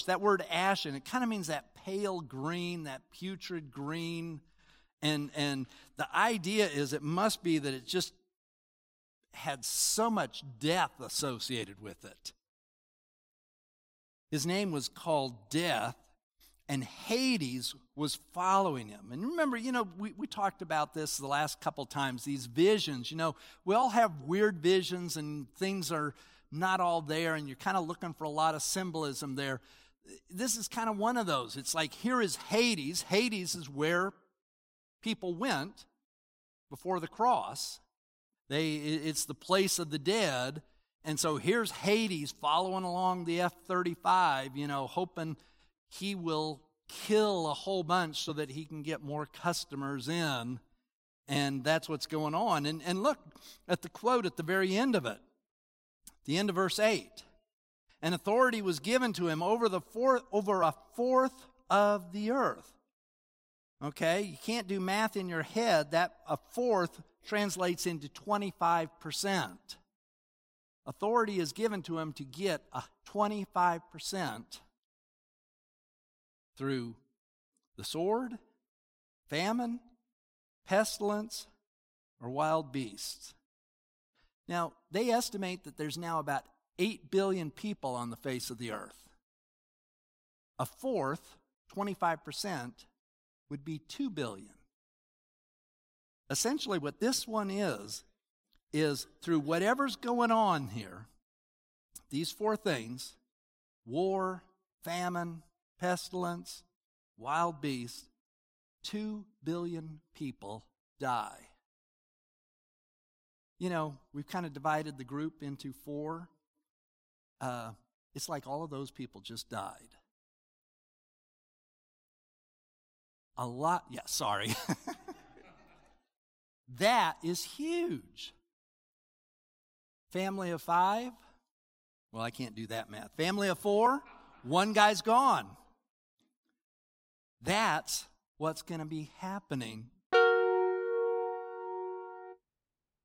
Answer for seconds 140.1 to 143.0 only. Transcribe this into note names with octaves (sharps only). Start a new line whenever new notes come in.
F#4 A#4